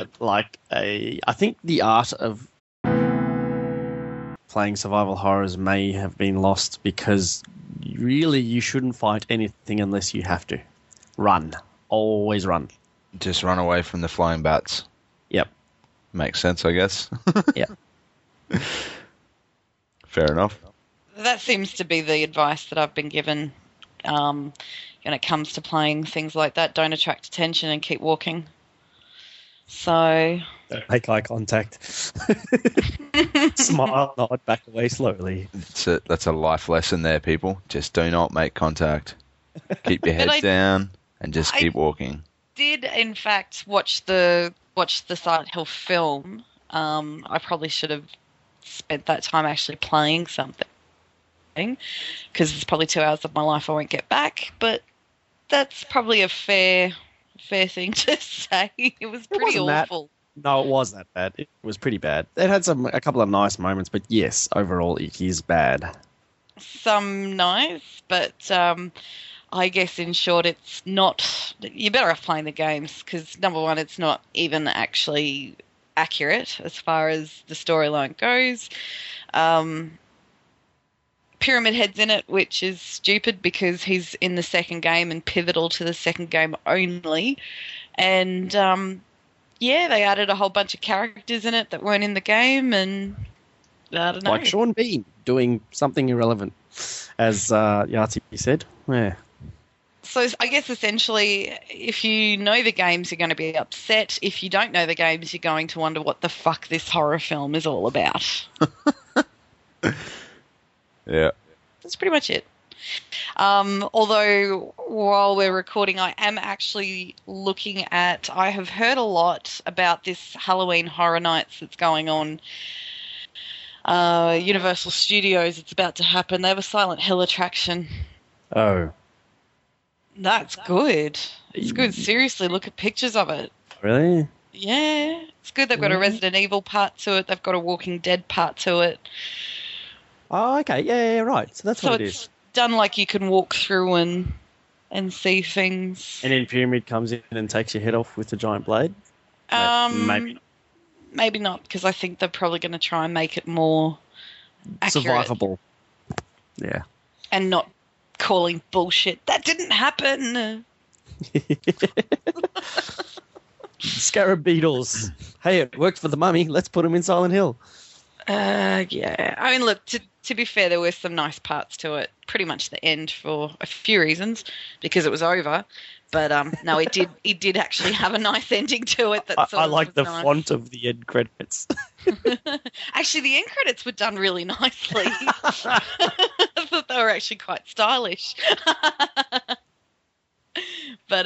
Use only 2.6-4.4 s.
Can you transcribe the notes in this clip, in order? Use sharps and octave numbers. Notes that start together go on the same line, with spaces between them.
D2 C3 E3 B3